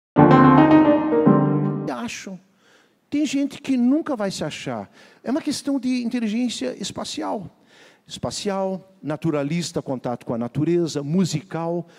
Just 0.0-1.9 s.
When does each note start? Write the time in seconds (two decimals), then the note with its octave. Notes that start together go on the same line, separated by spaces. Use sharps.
0.16 D#2 D3 F3 D4
0.31 C4
0.44 C4
0.58 D#4
0.71 D#4
0.85 D4
1.12 A#3
1.26 D3 G3 C4